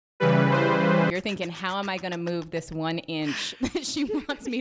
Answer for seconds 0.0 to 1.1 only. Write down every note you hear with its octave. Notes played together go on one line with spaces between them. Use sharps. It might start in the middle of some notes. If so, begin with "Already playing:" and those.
C#3 E3 G3 B4
C5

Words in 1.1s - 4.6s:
You're thinking, how am I going to move this one inch that she wants me